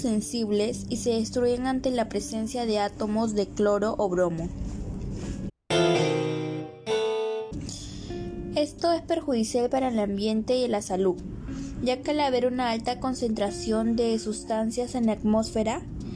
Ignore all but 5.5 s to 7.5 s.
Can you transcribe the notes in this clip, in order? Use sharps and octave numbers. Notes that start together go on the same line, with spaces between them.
E3 F3 B3 F4 G#4 A4
B2 D#3 C4 D#5
A3 B3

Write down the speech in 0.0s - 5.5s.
sensibles y se destruyen ante la presencia de átomos de cloro o bromo.